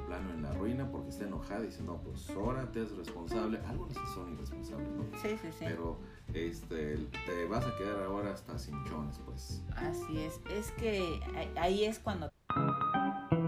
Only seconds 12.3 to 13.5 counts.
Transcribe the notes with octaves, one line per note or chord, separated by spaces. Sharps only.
D#6
C#3 E3 G#3 E6
D#6
D#6
G3 C#4 E4 G5
E3